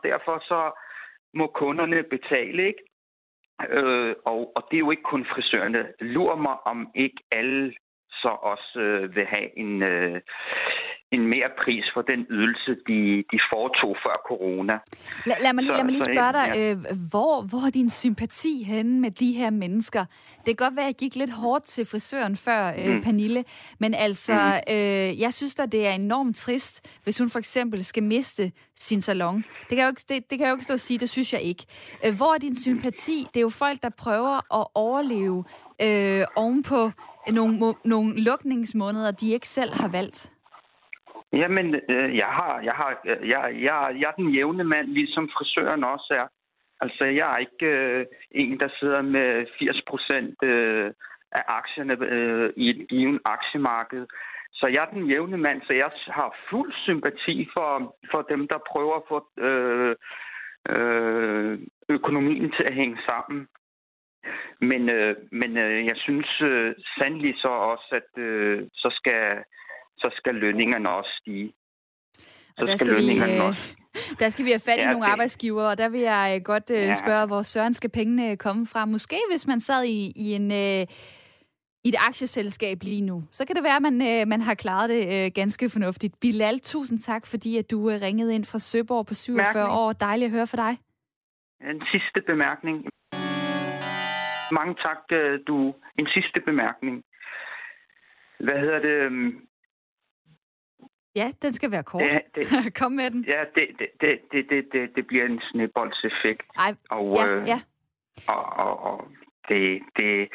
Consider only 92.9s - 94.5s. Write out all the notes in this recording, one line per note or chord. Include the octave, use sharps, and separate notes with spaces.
C#3 F#3 D4 G#5
D#5 F#5 G5 A5 B5 F6